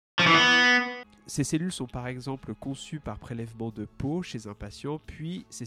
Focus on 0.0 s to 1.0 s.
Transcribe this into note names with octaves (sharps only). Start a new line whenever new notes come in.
F3
E3
B3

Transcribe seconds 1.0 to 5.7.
Ces cellules sont par exemple conçues par prélèvement de peau chez un patient, puis ces